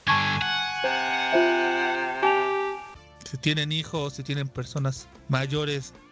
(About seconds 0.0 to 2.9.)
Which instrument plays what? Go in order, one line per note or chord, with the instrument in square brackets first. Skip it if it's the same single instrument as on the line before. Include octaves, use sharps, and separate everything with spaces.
[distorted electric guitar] G2 D3 [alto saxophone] G#5 [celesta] A5 C#6 G#6
[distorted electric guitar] F#5
[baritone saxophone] C3 [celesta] C5
[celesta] F4 C5 E5
[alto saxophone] G4 [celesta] G#5 A5 F7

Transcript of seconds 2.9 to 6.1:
Si tienen hijos, si tienen personas mayores